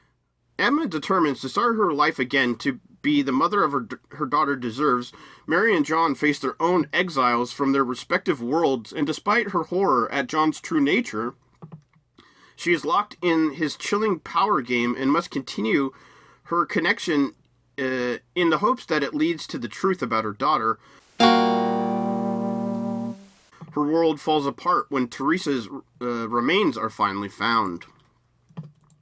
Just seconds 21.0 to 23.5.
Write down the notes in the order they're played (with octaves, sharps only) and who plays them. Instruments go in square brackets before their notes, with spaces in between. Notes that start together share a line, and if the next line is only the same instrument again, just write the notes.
[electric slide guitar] A#2 G5 [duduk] G3 [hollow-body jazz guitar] A#3 [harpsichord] F#4 F5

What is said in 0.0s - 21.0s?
Emma determines to start her life again to be the mother of her her daughter deserves. Mary and John face their own exiles from their respective worlds, and despite her horror at John's true nature, she is locked in his chilling power game and must continue her connection uh, in the hopes that it leads to the truth about her daughter.